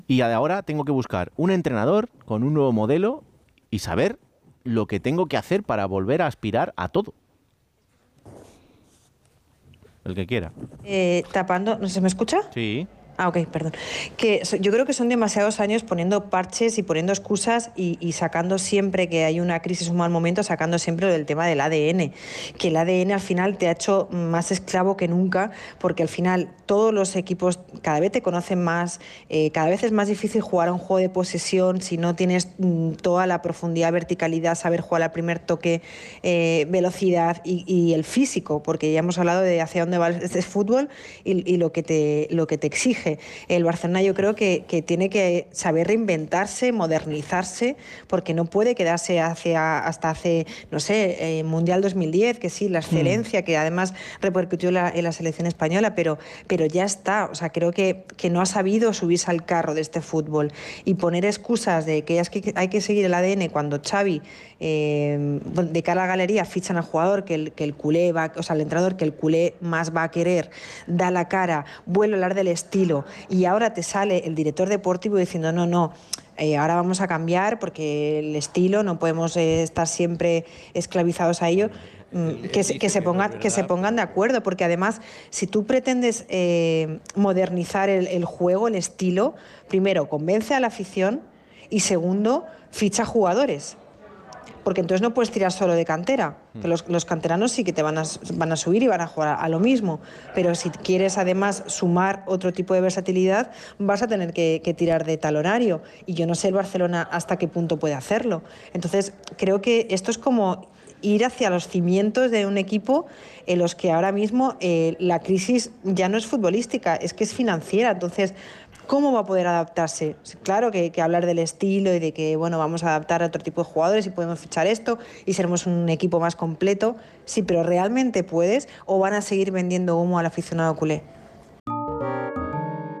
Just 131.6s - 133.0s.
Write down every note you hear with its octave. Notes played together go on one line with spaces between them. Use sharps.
A#2 D4 A5 D#6
D2 A#4 D5
B2 C4 G4 A#4 C#5
D1 E2 G#3 C4 D#4 D#6
D3 E3 A5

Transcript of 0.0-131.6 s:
Y ahora tengo que buscar un entrenador con un nuevo modelo y saber lo que tengo que hacer para volver a aspirar a todo el que quiera. Eh, tapando, ¿no se me escucha? Sí. Ah, ok, perdón. Que yo creo que son demasiados años poniendo parches y poniendo excusas y, sacando siempre que hay una crisis, un mal momento, sacando siempre lo del tema del ADN. Que el ADN al final te ha hecho más esclavo que nunca, porque al final todos los equipos cada vez te conocen más, eh, cada vez es más difícil jugar a un juego de posesión si no tienes mm, toda la profundidad, verticalidad, saber jugar al primer toque, eh, velocidad y, el físico, porque ya hemos hablado de hacia dónde va este fútbol y, y lo, que te, lo que te exige el Barcelona yo creo que, tiene que saber reinventarse, modernizarse, porque no puede quedarse hacia, hasta hace, no sé, eh, Mundial 2010, que sí, la mm. excelencia, que además repercutió en la selección española, pero, pero ya está. O sea, creo que, que no ha sabido subirse al carro de este fútbol y poner excusas de que, hay que seguir el ADN cuando Xavi, eh, de cara a la galería, fichan al jugador que el, que el culé va, o sea, el entrenador que el culé más va a querer, da la cara, vuelve a hablar del estilo y ahora te sale el director deportivo diciendo, no, no, eh, ahora vamos a cambiar porque el estilo, no podemos eh, estar siempre esclavizados a ello, mm, que, se, que, se pongan, que se pongan de acuerdo, porque además, si tú pretendes eh, modernizar el, juego, el estilo, primero, convence a la afición y segundo, ficha jugadores porque entonces no puedes tirar solo de cantera. Los, los, canteranos sí que te van a, van a subir y van a jugar a, lo mismo, pero si quieres además sumar otro tipo de versatilidad, vas a tener que, tirar de talonario. Y yo no sé el Barcelona hasta qué punto puede hacerlo. Entonces, creo que esto es como ir hacia los cimientos de un equipo en los que ahora mismo eh, la crisis ya no es futbolística, es que es financiera. Entonces, ¿Cómo va a poder adaptarse? Claro que, que, hablar del estilo y de que bueno, vamos a adaptar a otro tipo de jugadores y podemos fichar esto y seremos un equipo más completo. Sí, pero ¿realmente puedes o van a seguir vendiendo humo al aficionado culé?